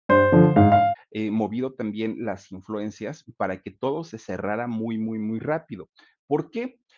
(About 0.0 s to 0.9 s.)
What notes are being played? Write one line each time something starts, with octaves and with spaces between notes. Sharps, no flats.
G2 C5
D3 F3
G#2 F5
F5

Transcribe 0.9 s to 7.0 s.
eh, movido también las influencias para que todo se cerrara muy, muy, muy rápido. ¿Por qué?